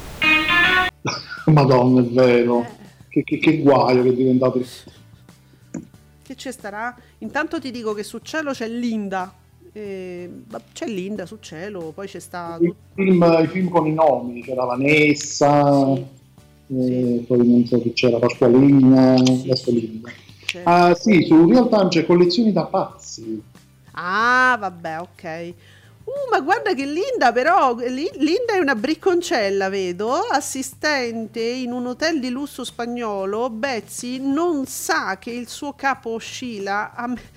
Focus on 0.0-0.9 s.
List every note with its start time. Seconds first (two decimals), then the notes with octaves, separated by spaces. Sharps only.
0.23 D#4
0.50 F4
0.65 F#4